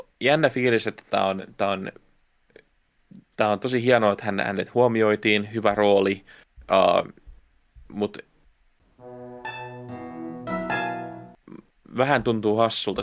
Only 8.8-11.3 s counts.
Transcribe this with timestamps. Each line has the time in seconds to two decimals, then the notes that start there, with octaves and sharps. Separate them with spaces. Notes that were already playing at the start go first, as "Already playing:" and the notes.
8.98 B2
9.45 A5
9.89 B2 E3
10.47 D#1 F#3 E4 E5
10.70 B2 F5 G#5 A5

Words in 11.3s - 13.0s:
vähän tuntuu hassulta.